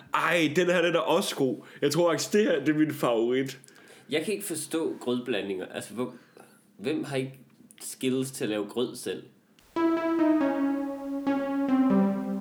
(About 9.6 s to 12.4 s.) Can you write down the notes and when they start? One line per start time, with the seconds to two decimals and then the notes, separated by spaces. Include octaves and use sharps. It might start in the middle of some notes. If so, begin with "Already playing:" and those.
9.76 E4
9.97 E4
10.19 D#4
10.41 C#4
11.27 C#4
11.69 C4
11.90 G3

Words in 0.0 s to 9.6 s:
ej, den her den er også god. Jeg tror faktisk, det her det er min favorit. Jeg kan ikke forstå grødblandinger. Altså, hvor, hvem har ikke skills til at lave grød selv?